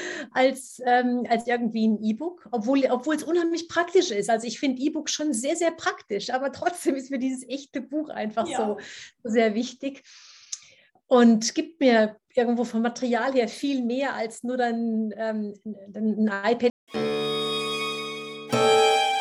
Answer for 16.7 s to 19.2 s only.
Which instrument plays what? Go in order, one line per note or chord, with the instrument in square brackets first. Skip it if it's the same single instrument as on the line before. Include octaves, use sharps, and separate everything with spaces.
[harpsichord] D2 [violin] C#6 D#6
[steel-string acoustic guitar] A4 C#5 D#5 [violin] G5 G#5